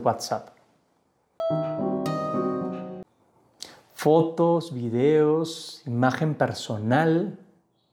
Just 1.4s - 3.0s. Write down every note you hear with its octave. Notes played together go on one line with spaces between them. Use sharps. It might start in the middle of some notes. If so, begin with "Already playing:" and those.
Already playing: E5
D#3
G3 C4 F#4
D#3 D#5
G3 C4 F#4
F#3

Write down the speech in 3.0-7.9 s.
Fotos, videos, imagen personal,